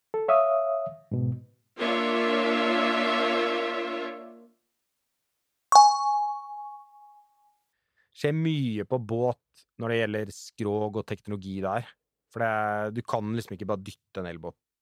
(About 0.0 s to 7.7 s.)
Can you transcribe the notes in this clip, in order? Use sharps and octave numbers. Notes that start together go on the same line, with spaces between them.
A4
C#5 E5 F5 D#6
G#2 B2
A#3 D4 F4 C#5 E5
G#5 C#6